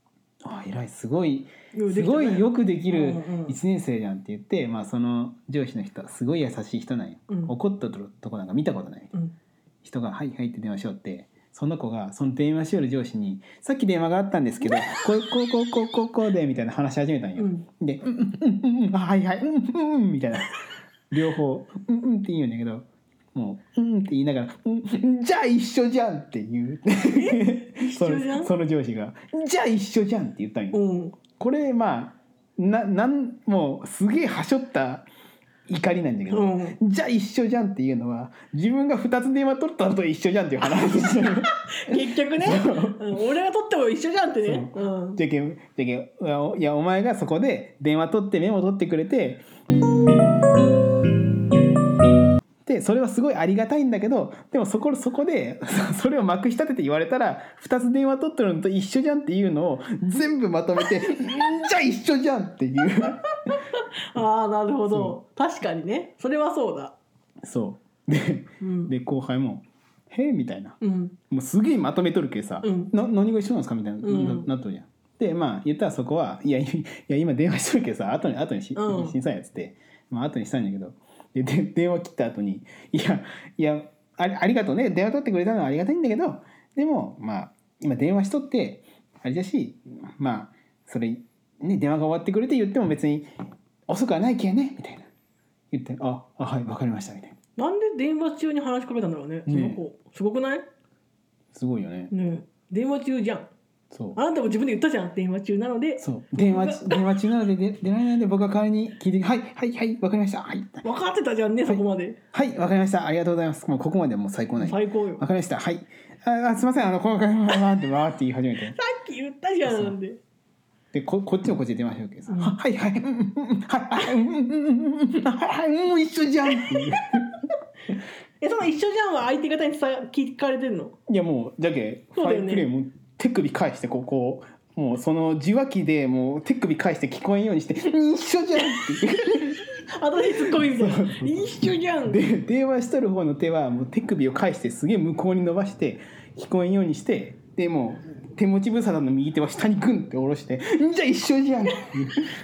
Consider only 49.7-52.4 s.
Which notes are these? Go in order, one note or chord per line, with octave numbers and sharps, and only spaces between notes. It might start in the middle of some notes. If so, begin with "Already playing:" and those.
Already playing: C#3 F#3 B3 D4
A#4
C#3 E3 G3 A#3 D#5
E5
C#5
A#2 G3 C4 C5
A2 E3 G3
C#3 E3 G3 B3 C#5
D5
F#2 D3 F#3 B3 D#5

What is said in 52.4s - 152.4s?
でそれはすごいありがたいんだけどでもそこそこで そ それをまくし立てて言われたら2つ電話取ってるのと一緒じゃんっていうのを全部まとめて「ん じゃあ一緒じゃん」っていう ああ、なるほそど。確かにね。それはそうだ。そうでうん。で後輩も「へえ」みたいなうん。もうすげえまとめとるけさ、うんな何が一緒なんですかみたいな、うんななっとるじゃん。でまあ言ったらそこはいやいや今電話しとるけどさ後に後にし,、うんしんさんやつって、まあ後にしたんだけどでで電話切った後に「いやいやありありがとうね。電話取ってくれたのはありがたいんだけどでもまあ今電話しとってあれだしまあそれね電話が終わってくれて言っても別に遅くはないけんね」みたいな。言って「ああはいわかりました」みたいな。なんで電話中に話しかけたんだろうね、その子。すごくない？すごいよね、ねえ。電話中じゃん。そう。あなたも自分で言ったじゃん、電話中なので。そう。電話電話中なので出出られないので僕は代わりに聞いてはいはいはいわかりました。はい。分かってたじゃんね、そこまで。はいわかりました。ありがとうございます。もうここまではもう最高なんで最高よ。わかりました。はい。ああすいません。あのこの回わーってわーって言い始めて。さっき言ったじゃん、なんで。でここっちもこっちで電話してるけどさ、うん。ははいはい。うんうんうんはいはいうんうんうんうんはいはいもう一緒じゃんっていうえ、その一緒じゃんは相手方に伝え聞かれてんのいやもうじゃけそうだよねンプレーも手首返してこうこうもうその受話器でもう手首返して聞こえんようにして一緒じゃんっていう私ツッコミみ。一緒じゃん。で電話しとる方の手はもう手首を返してすげえ向こうに伸ばして聞こえんようにしてでもう手持ち無沙汰の右手は下にグンって下ろして「んじゃあ一緒じゃん」